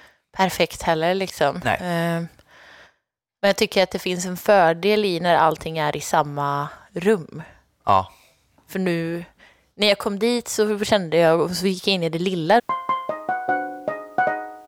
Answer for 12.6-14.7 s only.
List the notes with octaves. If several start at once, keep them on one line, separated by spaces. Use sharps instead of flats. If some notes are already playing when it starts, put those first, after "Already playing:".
C6
C6
D#5
F#5
D4 F#4 C5 F#5
D#5
F#5
D#5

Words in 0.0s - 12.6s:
perfekt heller liksom. Nej. Eh, Men jag tycker att det finns en fördel i när allting är i samma rum. Ja, För nu, när jag kom dit så kände jag, och så gick jag in i det lilla